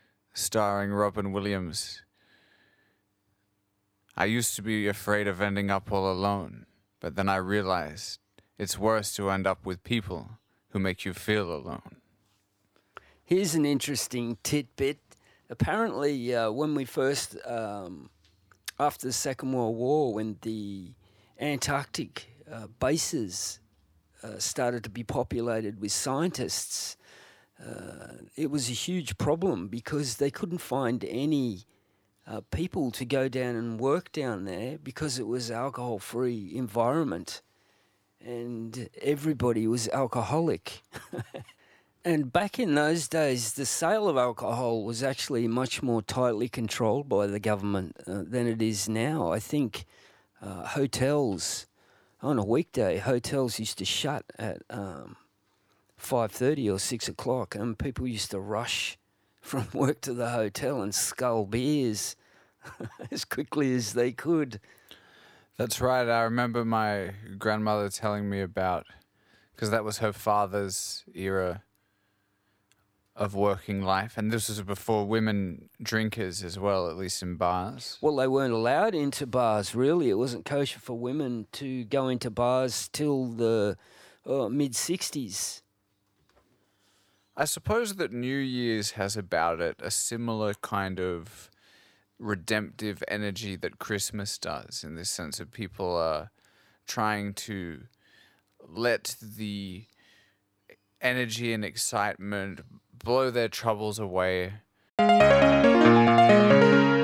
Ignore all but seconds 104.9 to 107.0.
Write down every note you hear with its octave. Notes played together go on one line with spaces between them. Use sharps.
G#3 F5
F5
C#2 D#5
C#5
C#4 D#5
D#5
A#3 C#5
F4
D#4
A#2 F4
G#5
A#2 F5
F5
G#3 D#5
D#5
C#3 C#5
A#4
C#4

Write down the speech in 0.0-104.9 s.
starring Robin Williams, I used to be afraid of ending up all alone, but then I realized it's worse to end up with people who make you feel alone. Here's an interesting tidbit. Apparently, uh, when we first, um, after the Second World War, when the Antarctic uh, bases uh, started to be populated with scientists, uh, it was a huge problem because they couldn't find any uh, people to go down and work down there because it was alcohol-free environment, and everybody was alcoholic. And back in those days, the sale of alcohol was actually much more tightly controlled by the government uh, than it is now. I think uh, hotels on a weekday, hotels used to shut at um, five thirty or six o'clock, and people used to rush from work to the hotel and scull beers as quickly as they could. That's right. I remember my grandmother telling me about because that was her father's era of working life, and this was before women drinkers as well, at least in bars. Well, they weren't allowed into bars. Really, it wasn't kosher for women to go into bars till the uh, mid '60s. I suppose that New Year's has about it a similar kind of redemptive energy that Christmas does, in the sense of people are trying to let the energy and excitement blow their troubles away